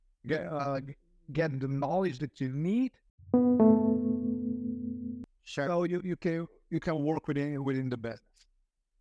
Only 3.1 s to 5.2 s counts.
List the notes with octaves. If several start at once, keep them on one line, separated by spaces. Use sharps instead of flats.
B3
A3